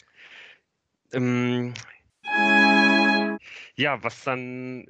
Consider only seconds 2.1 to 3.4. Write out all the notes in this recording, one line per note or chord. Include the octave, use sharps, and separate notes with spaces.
G#3 C#4 E4 G#5